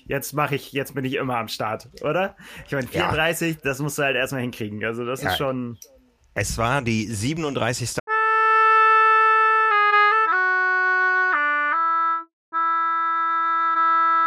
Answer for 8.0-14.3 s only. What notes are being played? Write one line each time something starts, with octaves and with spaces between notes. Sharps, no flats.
A4
G#4
G#4
A4
E4
F#4
D4
E4
E4
E4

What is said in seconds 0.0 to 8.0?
Jetzt mache ich, jetzt bin ich immer am Start, oder? Ich meine, 34, ja. das musst du halt erstmal hinkriegen. Also das ja. ist schon. Es war die 37.